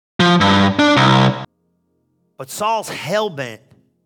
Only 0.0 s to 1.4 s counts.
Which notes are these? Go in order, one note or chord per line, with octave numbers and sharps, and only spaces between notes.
F3
G2
D4
C2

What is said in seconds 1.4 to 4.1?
But Saul's hell bent